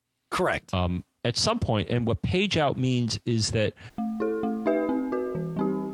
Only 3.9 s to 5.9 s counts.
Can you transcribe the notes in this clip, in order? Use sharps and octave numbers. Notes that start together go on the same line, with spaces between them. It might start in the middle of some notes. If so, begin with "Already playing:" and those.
A3
E4 A4
A3
D#4 G4 B4 E5
C4
F#4 B4
E3
G3 C4 D#4 G4